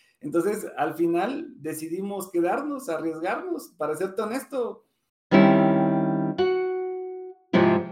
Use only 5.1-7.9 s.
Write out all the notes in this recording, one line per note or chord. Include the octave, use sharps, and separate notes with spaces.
D#3 G3 C4 C#4 E4
F#4 F#5
G#2 C3 F3 G#3 E4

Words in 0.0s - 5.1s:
Entonces, al final decidimos quedarnos, arriesgarnos. Para serte honesto,